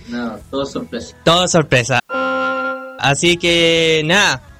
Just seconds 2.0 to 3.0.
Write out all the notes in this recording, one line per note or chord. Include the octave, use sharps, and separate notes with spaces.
C4 F6